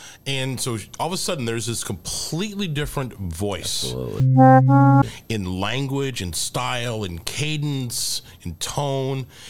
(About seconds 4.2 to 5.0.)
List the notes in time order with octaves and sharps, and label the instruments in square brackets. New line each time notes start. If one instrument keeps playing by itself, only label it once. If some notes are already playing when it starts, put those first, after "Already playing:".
Already playing: [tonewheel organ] C3
[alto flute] C4
C#4